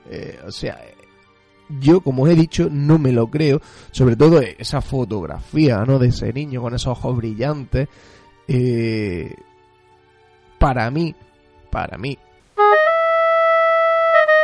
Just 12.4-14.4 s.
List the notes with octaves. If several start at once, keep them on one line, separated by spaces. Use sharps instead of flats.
G#4
D#5
E5
D#5
D#5